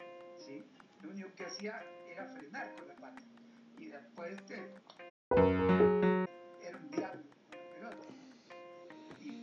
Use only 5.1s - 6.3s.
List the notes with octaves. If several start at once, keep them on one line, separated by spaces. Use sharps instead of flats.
B4
F#2 A#4
A#4
F#3
G#4
F#3